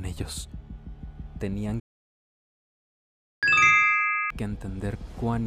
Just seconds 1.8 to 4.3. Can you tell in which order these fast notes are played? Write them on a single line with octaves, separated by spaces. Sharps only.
G#6 E7 D#6 D7 C7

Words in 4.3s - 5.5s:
que entender cuán